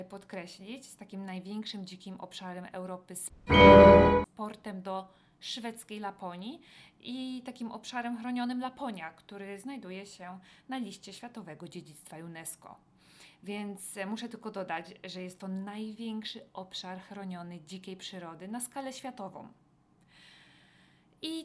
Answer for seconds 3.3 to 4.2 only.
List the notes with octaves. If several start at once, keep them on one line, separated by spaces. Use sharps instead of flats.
E1 A#1 G3 B4 C#7 G7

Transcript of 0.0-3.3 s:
podkreślić, z takim największym dzikim obszarem Europy, z